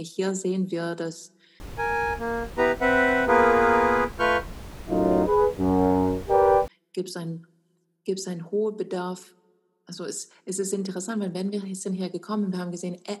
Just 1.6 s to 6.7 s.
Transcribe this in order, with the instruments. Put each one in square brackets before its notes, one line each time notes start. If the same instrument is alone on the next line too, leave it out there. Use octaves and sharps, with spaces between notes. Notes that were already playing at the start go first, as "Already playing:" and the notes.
[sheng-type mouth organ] A#4 G#5
A#3
B3 E4 G4 B4 A#5
C4 B4 E5 F#5
A#3 B3 F4 G#4 A#4 B4
A3 F4 B4 C#6 F6 G6
[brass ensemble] F#2 A2 F#3 D#4 F4
G#4 B4
F#2
G4 A#4 B4 D5 G5